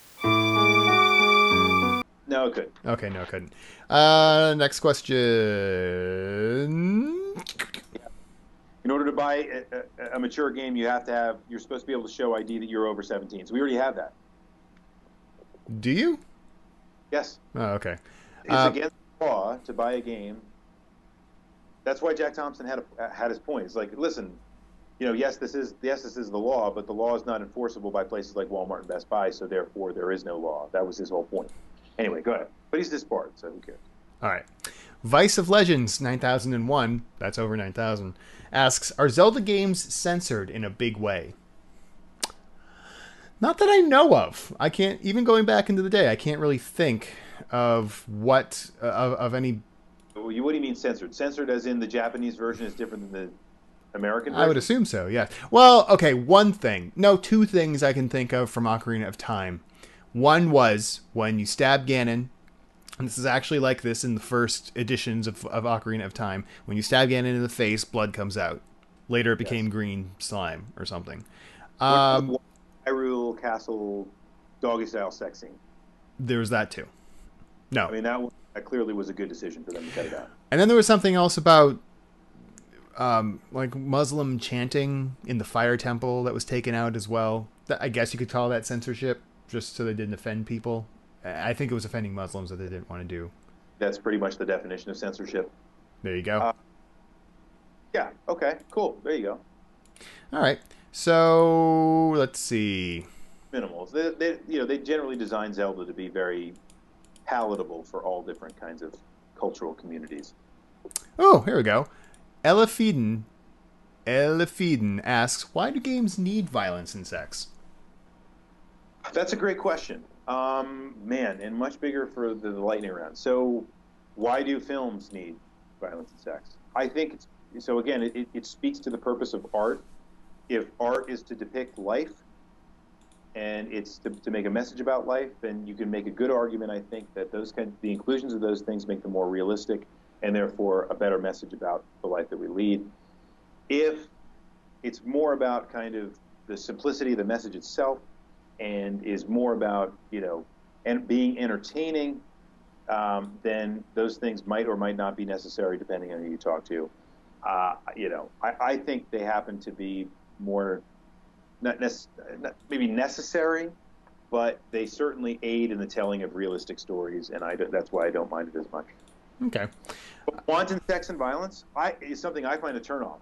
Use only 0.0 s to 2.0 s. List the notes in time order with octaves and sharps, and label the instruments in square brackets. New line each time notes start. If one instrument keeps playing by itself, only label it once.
[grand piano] A2 [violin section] D6
[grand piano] G#3
F#4
G#3
F#2
B3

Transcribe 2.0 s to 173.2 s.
No, it could. Okay, no, it couldn't. Uh, next question. In order to buy a, a, a mature game, you have to have you're supposed to be able to show ID that you're over 17. So we already have that. Do you? Yes. Oh, okay. It's Uh, against the law to buy a game. That's why Jack Thompson had a, had his point. It's like, listen, you know, yes, this is yes, this is the law, but the law is not enforceable by places like Walmart and Best Buy, so therefore there is no law. That was his whole point. Anyway, go ahead. But he's disbarred, so who cares? All right. Vice of Legends 9001, that's over 9000, asks Are Zelda games censored in a big way? Not that I know of. I can't, even going back into the day, I can't really think of what, uh, of, of any. Well, you, what do you mean censored? Censored as in the Japanese version is different than the American version? I would assume so, yeah. Well, okay, one thing. No, two things I can think of from Ocarina of Time. One was when you stab Ganon, and this is actually like this in the first editions of, of Ocarina of Time. When you stab Ganon in the face, blood comes out. Later, it became green slime or something. Um, Hyrule Castle doggy style sex scene. there was that too. No, I mean, that, one- that clearly was a good decision for them to cut it out. and then there was something else about um, like Muslim chanting in the fire temple that was taken out as well. That, I guess you could call that censorship, just so they didn't offend people. I think it was offending Muslims that they didn't want to do. That's pretty much the definition of censorship. There you go. Uh, Yeah. Okay. Cool. There you go. All right. So let's see. Minimals. They, they, you know, they generally design Zelda to be very palatable for all different kinds of cultural communities. Oh, here we go. Ella Feeden, Ella Feeden asks, why do games need violence and sex? That's a great question. Um, man, and much bigger for the, the lightning round. So, why do films need violence and sex? I think it's, so. Again, it, it speaks to the purpose of art. If art is to depict life, and it's to, to make a message about life, then you can make a good argument. I think that those kind, the inclusions of those things make them more realistic, and therefore a better message about the life that we lead. If it's more about kind of the simplicity of the message itself, and is more about you know and being entertaining, um, then those things might or might not be necessary depending on who you talk to. Uh, you know, I, I, think they happen to be more not, nec- not, maybe necessary, but they certainly aid in the telling of realistic stories, and I that's why I don't mind it as much. Okay. But wanton sex and violence I, is something I find a turn off.